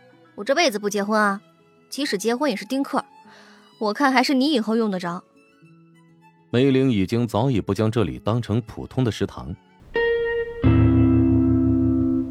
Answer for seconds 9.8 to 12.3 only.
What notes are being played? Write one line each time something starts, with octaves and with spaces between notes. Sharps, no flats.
A#4
D#2 A2 C4 E4